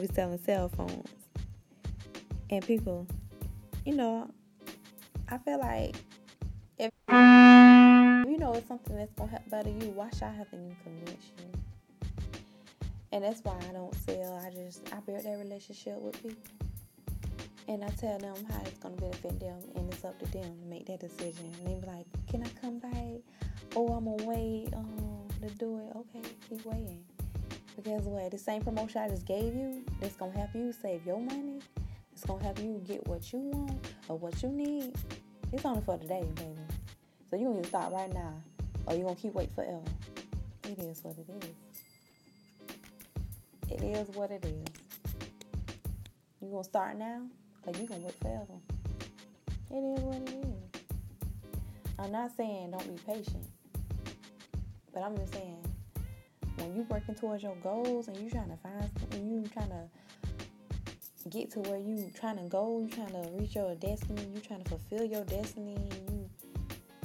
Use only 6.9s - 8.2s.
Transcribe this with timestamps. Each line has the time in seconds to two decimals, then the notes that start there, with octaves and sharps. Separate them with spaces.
7.11 B3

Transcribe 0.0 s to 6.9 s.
be selling cell phones, and people, you know, I feel like if